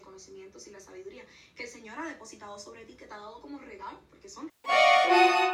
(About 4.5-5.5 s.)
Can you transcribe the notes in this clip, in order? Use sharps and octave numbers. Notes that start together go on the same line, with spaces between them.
D5 D#5 F5 F#5 C#6
F4 F#4 F#5 A5 D#6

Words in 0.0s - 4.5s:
conocimiento, sin la sabiduría que el Señor ha depositado sobre ti, que te ha dado como regalo, porque son